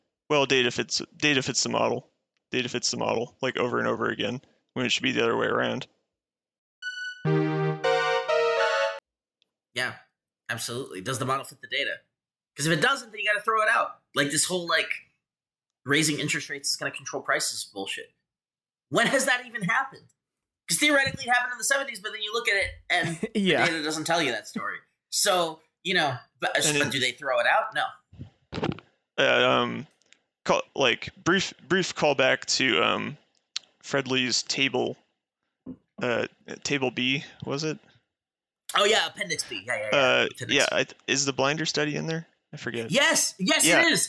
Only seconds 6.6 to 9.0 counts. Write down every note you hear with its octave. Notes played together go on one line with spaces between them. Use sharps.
F#6
D#3 G4
A#4 C5 F#5 A#5 D6 F#6
A#4 D#5 E5
C#5 D#5 E5 A5 F6 F#6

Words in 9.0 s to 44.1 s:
Yeah absolutely. Does the model fit the data? Because if it doesn't then you got to throw it out. Like this whole like raising interest rates is going to control prices bullshit. When has that even happened because theoretically it happened in the 70s, but then you look at it and yeah. the data doesn't tell you that story. So, you know, but, but do they throw it out? No. Uh, um, call, like brief brief callback to um, Fred Lee's table uh, table B was it? Oh yeah, Appendix B. Yeah, yeah, yeah. Uh, yeah, I, is the blinder study in there? I forget. Yes, yes, yeah. it is.